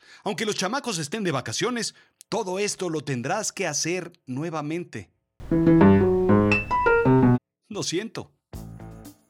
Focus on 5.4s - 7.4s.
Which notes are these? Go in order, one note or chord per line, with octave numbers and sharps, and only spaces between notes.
E3
E3
G2
F#3
G#2
E7
B5
A#4
C3
B2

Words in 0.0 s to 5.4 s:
aunque los chamacos estén de vacaciones, todo esto lo tendrás que hacer nuevamente.